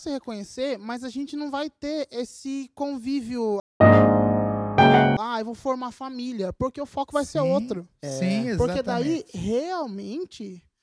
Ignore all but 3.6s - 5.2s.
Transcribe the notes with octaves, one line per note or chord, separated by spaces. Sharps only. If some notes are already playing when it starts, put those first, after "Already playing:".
G#1 G#2 F3 A#3 D4 D#5
C#2 C#3 F#3 A#3 C#4 G5
F#5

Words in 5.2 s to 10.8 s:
ah, eu vou formar família, porque o foco vai ser Sim, outro. Sim, exatamente. Porque daí, realmente,